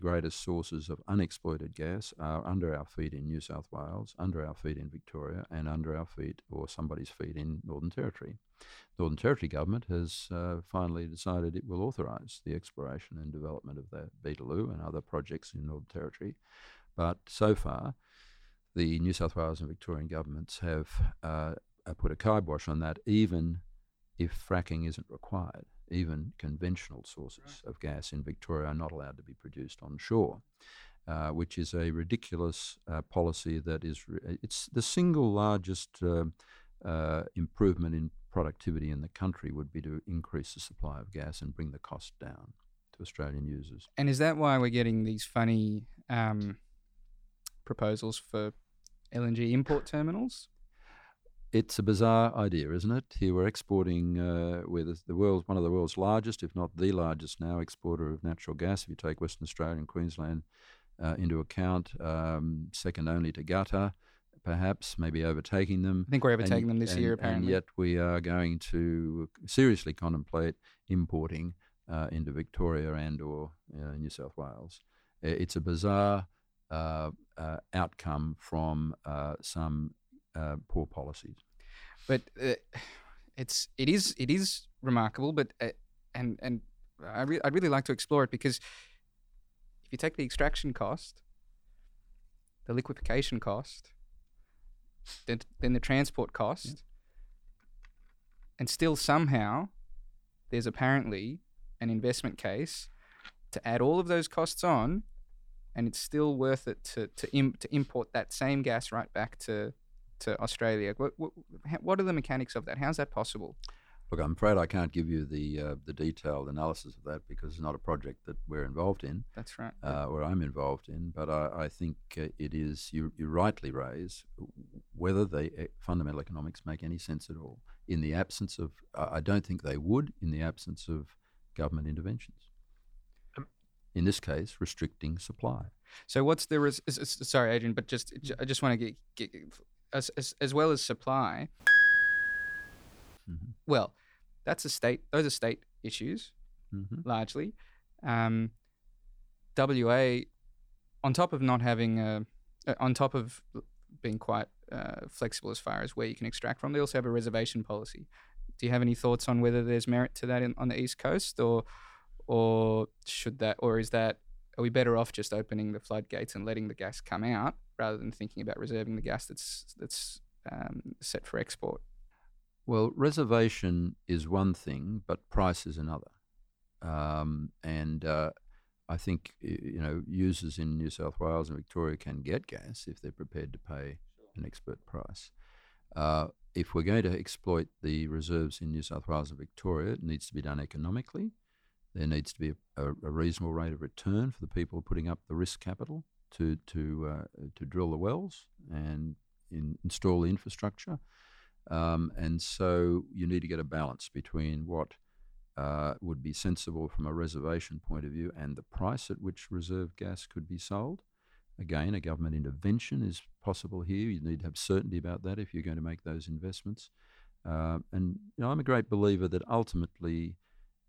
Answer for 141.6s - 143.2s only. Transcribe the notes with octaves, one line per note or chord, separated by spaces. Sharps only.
G#6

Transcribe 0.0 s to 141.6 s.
greatest sources of unexploited gas are under our feet in New South Wales, under our feet in Victoria, and under our feet or somebody's feet in Northern Territory. Northern Territory government has uh, finally decided it will authorise the exploration and development of the Beetaloo and other projects in Northern Territory, but so far, the New South Wales and Victorian governments have uh, put a kibosh on that, even if fracking isn't required. Even conventional sources of gas in Victoria are not allowed to be produced on shore, uh, which is a ridiculous uh, policy that is, re- it's the single largest um uh, improvement in productivity in the country would be to increase the supply of gas and bring the cost down to Australian users. And is that why we're getting these funny um, proposals for LNG import terminals? It's a bizarre idea, isn't it? Here we're exporting, uh, we're the, world's one of the world's largest, if not the largest now, exporter of natural gas. If you take Western Australia and Queensland uh, into account, um, second only to Qatar, perhaps maybe overtaking them. I think we're overtaking them this and, year, and yet we are going to seriously contemplate importing uh, into Victoria and or uh, New South Wales. It's a bizarre uh, uh, outcome from uh, some uh, poor policies. but uh, it's it is it is remarkable. But uh, and and I re- I'd really like to explore it because if you take the extraction cost, the liquefaction cost, then then the transport cost, and still somehow there's apparently an investment case to add all of those costs on, and it's still worth it to to, Im- to import that same gas right back to to Australia. What, what, what are the mechanics of that? How's that possible? Look, I'm afraid I can't give you the uh, the detailed analysis of that because it's not a project that we're involved in. That's right. uh, or I'm involved in, but I, I think uh, it is, you, you rightly raise, whether the uh, fundamental economics make any sense at all. In the absence of, I I don't think they would, in the absence of government interventions. Um, in this case, restricting supply. So what's the res- s- s- sorry, Adrian, but just I just want to get, get as, as as well as supply.